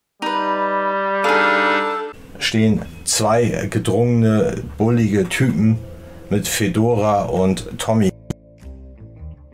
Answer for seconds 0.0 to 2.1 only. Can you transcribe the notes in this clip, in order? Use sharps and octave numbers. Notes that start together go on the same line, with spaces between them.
G3 D#4 B4
D4 D#4 G#4 A4 F5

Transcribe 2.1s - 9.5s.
stehen zwei gedrungene, bullige Typen mit Fedora und Tommy